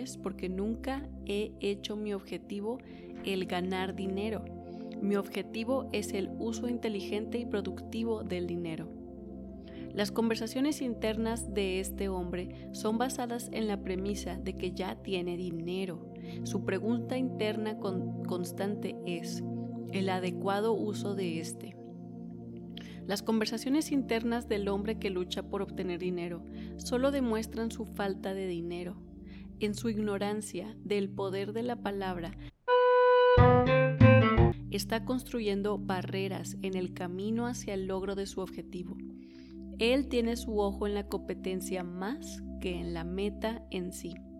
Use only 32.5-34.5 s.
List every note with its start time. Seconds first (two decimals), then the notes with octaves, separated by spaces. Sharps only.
32.68 B4
33.37 F#1 A#2 D#3 B3
33.66 D3 C4
34.00 A2 B3 C4
34.21 A3 A#3
34.37 G#1 D2 A#2